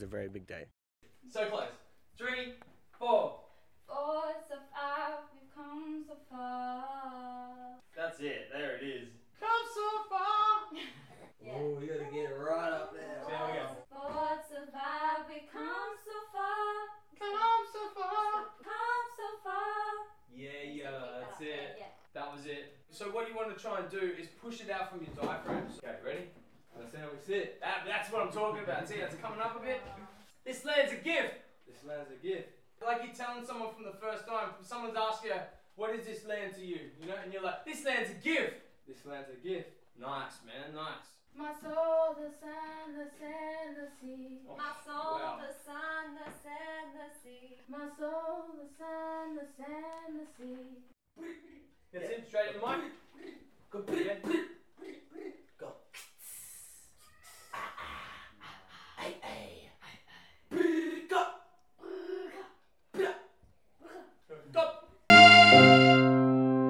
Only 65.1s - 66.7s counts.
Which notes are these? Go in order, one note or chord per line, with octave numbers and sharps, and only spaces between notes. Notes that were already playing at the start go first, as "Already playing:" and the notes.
Already playing: G#2 G#3 F5
C3 C4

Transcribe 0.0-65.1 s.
a very big day. So close. Three, four. Four, so five, we've come so far. That's it. There it is. Come so far. Oh, you gotta get it right up there. There we go. Four, so five, we come so far. Come so far. Come so far. Yeah, yeah, that's it. Yeah. That was it. So what you want to try and do is push it out from your diaphragm. Okay, ready? That's how we sit. That, that's what I'm talking about. See, that's coming up a bit. This land's a gift. This land's a gift. Like you're telling someone from the first time, someone's asked you, what is this land to you? You know, and you're like, this land's a gift. This land's a gift. Nice, man, nice. My soul, the sun, the sand, the sea. Oh, My soul, Wow. the sun, the sand, the sea. My soul, the sun, the sand, the sea. That's it, straight in the mic. Good. Yeah. Go. Go. Ah, ah. Go,